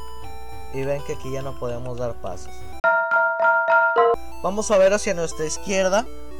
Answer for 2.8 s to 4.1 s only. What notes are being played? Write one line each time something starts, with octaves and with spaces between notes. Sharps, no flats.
E5 A#5 F6
E5 A#5 F6
E5 A#5 F6
E5 A#5 F6
A#4 F5 C6 E6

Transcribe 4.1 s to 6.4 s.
Vamos a ver hacia nuestra izquierda,